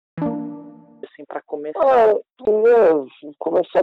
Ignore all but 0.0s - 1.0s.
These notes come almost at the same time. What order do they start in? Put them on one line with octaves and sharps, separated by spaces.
E3 D4 A#3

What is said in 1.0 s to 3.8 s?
assim para começar. Ah, primeiro, começar